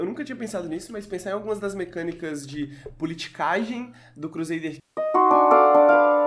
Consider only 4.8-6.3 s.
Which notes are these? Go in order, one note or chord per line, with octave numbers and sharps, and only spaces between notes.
D#5
D#4 F#4 C6
D4 G#5
A4 D5 F5 F#5
D4
B4 F5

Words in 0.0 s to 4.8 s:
Eu nunca tinha pensado nisso, mas pensar em algumas das mecânicas de politicagem do Crusader